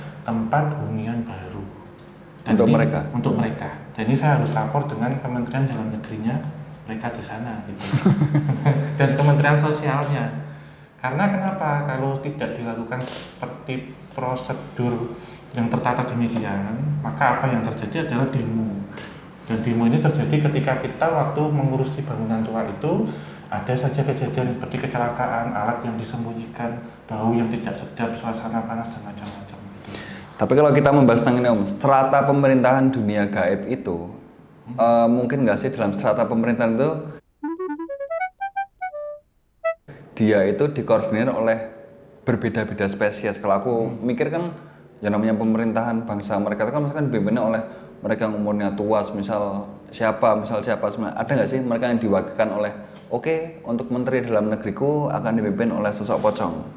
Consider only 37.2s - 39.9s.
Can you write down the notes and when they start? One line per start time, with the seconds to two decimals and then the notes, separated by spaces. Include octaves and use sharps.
37.43 D4
37.48 E4
37.59 F#4
37.68 D4
37.79 E4
37.89 C#5
38.00 C#5
38.10 E5
38.20 F#5
38.41 G5
38.56 G5
38.82 F#5
38.93 D5
39.65 E5